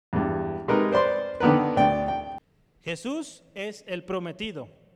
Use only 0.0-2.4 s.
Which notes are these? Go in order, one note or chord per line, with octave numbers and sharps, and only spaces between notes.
E2 G2
C3 G#3 D#4 A#4 B4
B4 C5 D5 C6
D3 D#3 B3 A#4 B4
D2 D5 G5
G5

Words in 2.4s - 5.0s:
Jesús es el prometido,